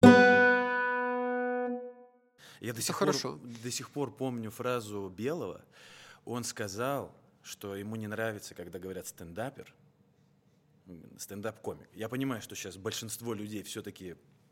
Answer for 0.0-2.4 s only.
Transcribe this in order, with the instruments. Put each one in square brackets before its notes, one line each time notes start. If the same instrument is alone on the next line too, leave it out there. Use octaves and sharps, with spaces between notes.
[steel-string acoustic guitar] B3 B4